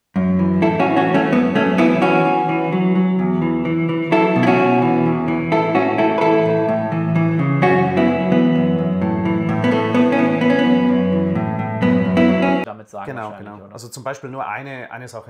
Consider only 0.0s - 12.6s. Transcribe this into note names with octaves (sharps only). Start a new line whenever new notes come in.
F#2
E3
A2 E4 A4
C#4 F#4
E3
C#4 F#4
A2
A3 C#4
F#2 B3
F#2 A3 C#4
E3 B3 E4
E3 C#4 F#4
E3
E3
F#3
F#3
E2
E3
E3
E3
F#3 E4 A4
B2
E4
C#4 F#4
B2
E3
E2
E3
A2 E4 A4
A2 C#4 F#4
A2 E4 A4
B4
E3 E4 A4
A2
A2
E3
E3
C#3
F#2 C#4 F#4
F#2
B3 E4
F#3
E3 B3
F#2
F#2
A2
E3
A2
B3
A2 A3
A2 B3
C#4
E3 B3
E3 B3
C#4
B3
F#2
F#2
E3
A2
A2
F#2 B3
F#2
B3 E4
F#3
C#4